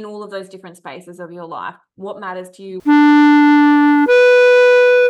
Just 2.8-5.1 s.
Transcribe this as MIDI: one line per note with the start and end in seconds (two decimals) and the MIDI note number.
2.86 4.04 62
4.07 5.06 71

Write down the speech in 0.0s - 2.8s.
all of those different spaces of your life? What matters to you?